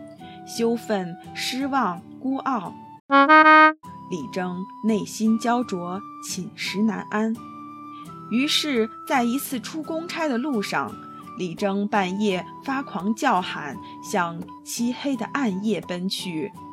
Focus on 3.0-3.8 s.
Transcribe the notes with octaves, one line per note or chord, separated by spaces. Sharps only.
C#4
D#4
D#4